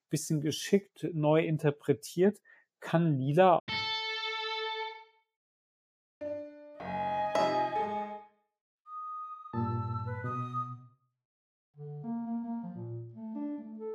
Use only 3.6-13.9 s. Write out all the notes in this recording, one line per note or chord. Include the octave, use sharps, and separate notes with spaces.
A4
D4
F#1 D#5 G#5
C3 F3 D#4 E5
G#3 A4
D#6
G2 A#2 A5 E6
B4
B2 D#6
D3
A#3
A#3
A#3
F3
A#2
A3
D4
A3
A4